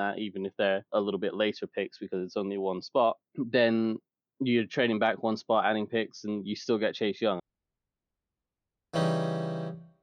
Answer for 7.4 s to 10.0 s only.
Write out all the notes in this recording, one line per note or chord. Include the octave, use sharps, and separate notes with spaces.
C#3 E3 G3 C#4 D#4